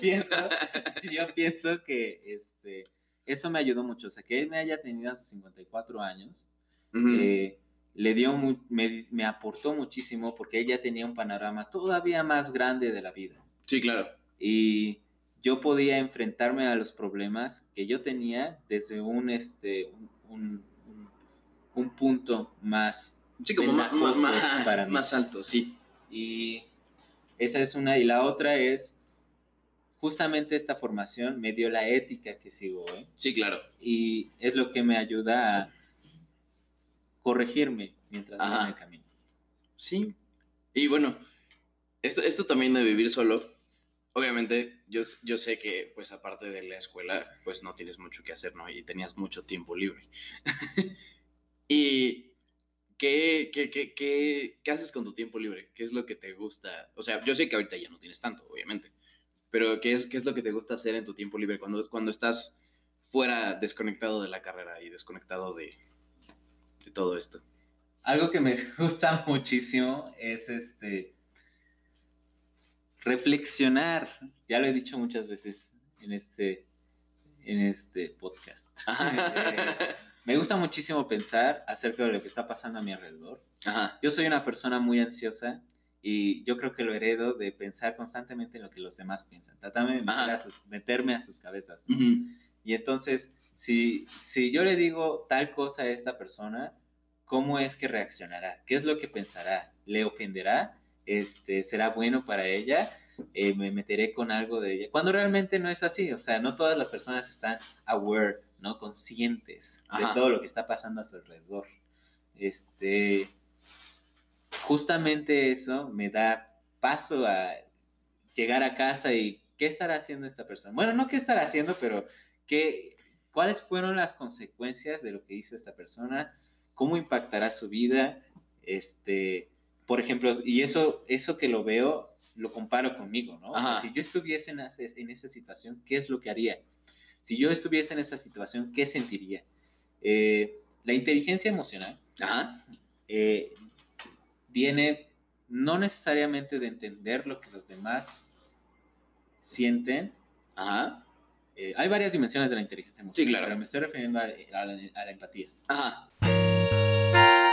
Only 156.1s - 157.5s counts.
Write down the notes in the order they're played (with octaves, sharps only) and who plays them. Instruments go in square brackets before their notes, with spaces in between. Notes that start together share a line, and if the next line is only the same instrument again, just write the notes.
[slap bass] G#2 F3 [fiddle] A#4 C#5
[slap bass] G#2
[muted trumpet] F4 [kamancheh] G5 A#5